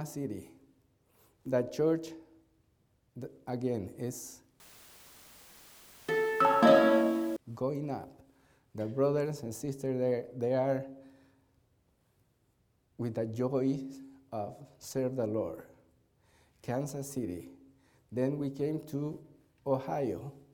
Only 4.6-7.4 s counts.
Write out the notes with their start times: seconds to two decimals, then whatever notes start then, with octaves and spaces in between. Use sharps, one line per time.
6.08 A4
6.40 C#4 A5 E6
6.63 A#3 C#4 E4 D#5